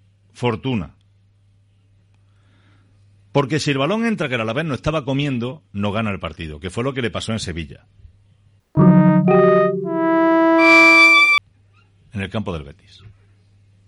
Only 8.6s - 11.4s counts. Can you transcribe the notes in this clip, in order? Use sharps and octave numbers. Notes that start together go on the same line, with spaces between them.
D3 F3 F#3 D#4
F#4 G4 D#5
E4
D6